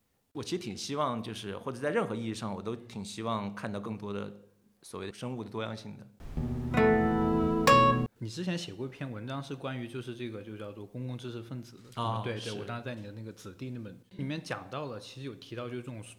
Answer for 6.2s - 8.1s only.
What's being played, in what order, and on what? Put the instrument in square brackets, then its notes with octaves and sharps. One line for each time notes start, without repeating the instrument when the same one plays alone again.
[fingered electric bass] D#2 B2
[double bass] E2 E4 [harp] A3 B3
[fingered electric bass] B2 D#3 [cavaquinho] C#5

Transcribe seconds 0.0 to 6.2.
我其实挺希望，就是或者在任何意义上，我都挺希望看到更多的所谓的生物的多样性的。